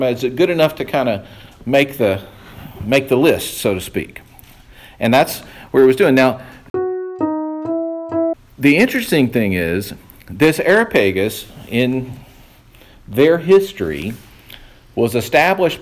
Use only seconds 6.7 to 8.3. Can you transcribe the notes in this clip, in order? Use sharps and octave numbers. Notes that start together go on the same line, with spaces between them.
F#4
D#4
E4
E4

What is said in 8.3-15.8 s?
the interesting thing is, this Areopagus, in their history, was established